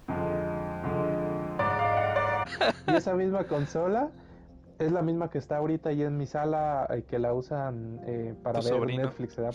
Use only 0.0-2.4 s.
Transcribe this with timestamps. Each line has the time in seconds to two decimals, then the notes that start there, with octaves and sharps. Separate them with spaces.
0.08 F2 D3 G#3
0.83 F2 D3 G#3
1.59 G#2 G#3 D5
1.79 F5
1.97 F#5
2.16 D5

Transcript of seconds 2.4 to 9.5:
y esa misma consola es la misma que está ahorita ahí en mi sala, eh, que la usan eh, para ver Netflix, ¿verdad?